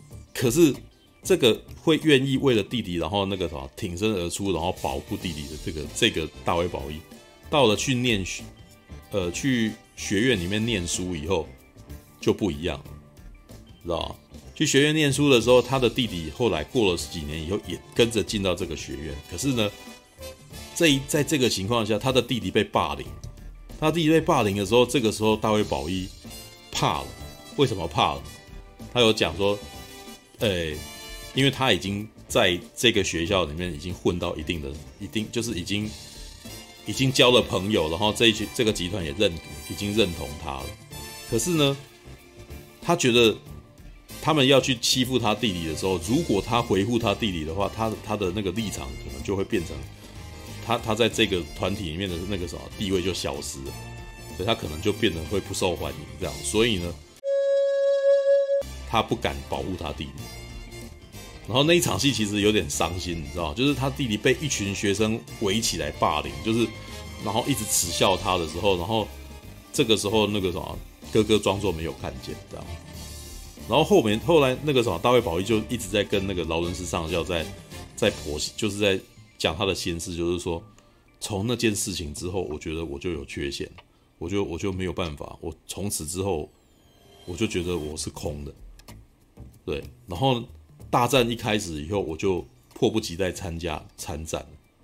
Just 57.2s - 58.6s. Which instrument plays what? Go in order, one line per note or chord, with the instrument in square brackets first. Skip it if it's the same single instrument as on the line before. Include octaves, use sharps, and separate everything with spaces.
[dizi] C#5